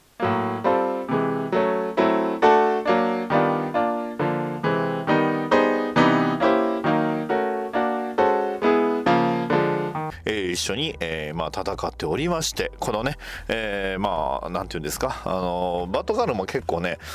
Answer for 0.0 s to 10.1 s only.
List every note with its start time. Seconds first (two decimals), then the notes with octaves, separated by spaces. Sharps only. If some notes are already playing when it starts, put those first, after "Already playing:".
0.20 A2 F#3 A#3
0.64 G3 C4 F4 A4 C5
1.09 C3 E3 G#3
1.52 F#3 A3 C#4
1.97 F#3 A3 C4 E4
2.42 A3 D4 F#4 A4
2.85 F#3 A#3 D4
3.30 D#3 G3 B3 D4 F4
3.74 A#3 D4 F4
4.19 D3 F3 A#3
4.63 C3 E3 G#3 C4
5.07 D#3 G3 B3 D#4
5.51 G3 B3 D#4 G#4 C5
5.96 C3 E3 G3 B3 D#4
6.40 A#3 C#4 E4 G4 C5
6.84 D#3 F#3 A#3 D#4
7.29 A3 C#4 F#4 A#4
7.73 A#3 D4 F#4
8.18 G#3 C#4 F#4 A4 C5
8.62 G#3 B3 E4 G#4
9.06 C#3 F3 A#3
9.50 D3 F3 G#3
9.95 D#3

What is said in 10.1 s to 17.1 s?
え一緒に、えまあ、戦っておりましてこのね、えまあなんていうんですかあのバッドガールも結構ね